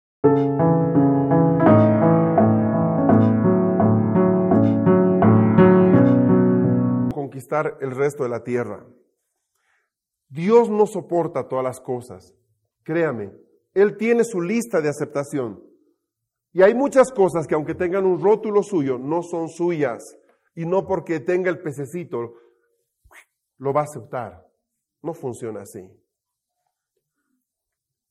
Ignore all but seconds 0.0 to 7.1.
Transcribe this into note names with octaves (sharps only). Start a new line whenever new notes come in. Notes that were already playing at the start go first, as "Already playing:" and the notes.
C#3 A4
E3
C#3
E3
E4
A2 D#4
E3
A2
E3
C#4
A2 B3
F#3
A2
F#3
A2 C#4
F#3
A2
F#3
B2 C#4
F#3
B2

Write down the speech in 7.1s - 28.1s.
conquistar el resto de la tierra. Dios no soporta todas las cosas, créame. Él tiene su lista de aceptación. Y hay muchas cosas que aunque tengan un rótulo suyo, no son suyas. Y no porque tenga el pececito, lo va a aceptar. No funciona así.